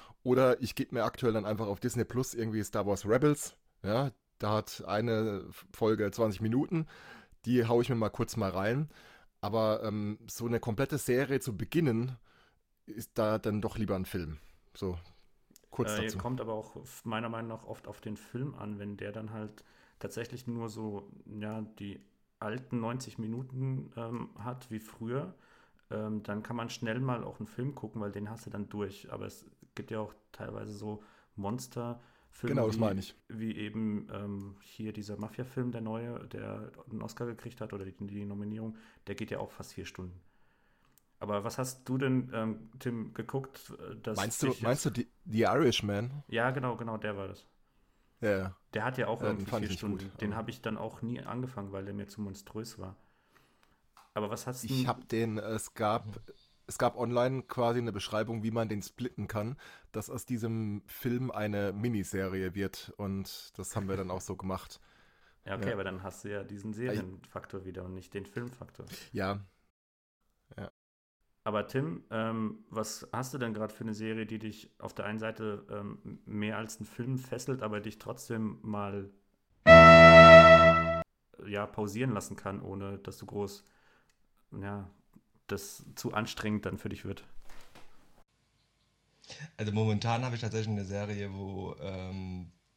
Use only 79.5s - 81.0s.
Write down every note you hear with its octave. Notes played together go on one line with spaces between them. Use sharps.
E2 E5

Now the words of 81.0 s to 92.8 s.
ja, pausieren lassen kann, ohne dass du groß, ja, das zu anstrengend dann für dich wird? Also momentan habe ich tatsächlich eine Serie, wo ähm,